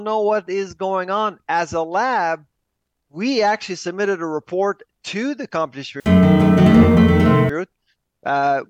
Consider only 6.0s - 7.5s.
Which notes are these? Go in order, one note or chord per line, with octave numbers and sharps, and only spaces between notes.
F#2 A3
D#3
F#2 A3
D#3 F#3
A3
F2 A#3
F2
A3
D#3
A3
C3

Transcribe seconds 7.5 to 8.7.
Bureau uh,